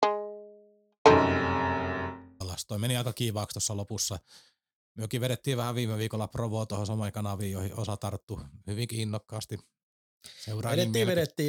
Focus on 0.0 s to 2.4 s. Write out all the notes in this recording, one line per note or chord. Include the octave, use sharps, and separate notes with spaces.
G#3
F1 F#2 A3 C4 D#4